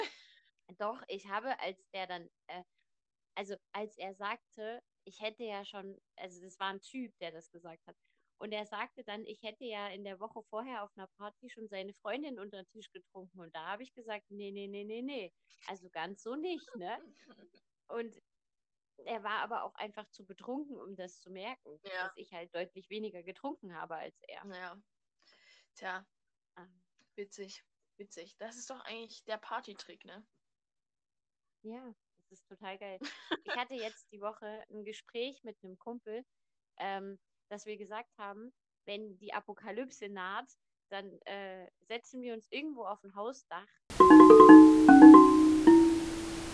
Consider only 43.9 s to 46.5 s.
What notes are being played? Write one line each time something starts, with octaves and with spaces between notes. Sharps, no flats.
F#4
D#4
F#4
A4
F#4
D#4
C#4
D#4
F#4
E4